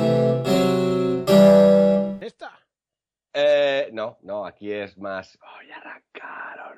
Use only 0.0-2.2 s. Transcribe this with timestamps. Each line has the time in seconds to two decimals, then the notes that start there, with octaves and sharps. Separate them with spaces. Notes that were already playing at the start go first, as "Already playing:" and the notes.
Already playing: C3 E3 A3 E4 G4
0.45 C3 F#3 C4
1.27 E3 G3 D4 G4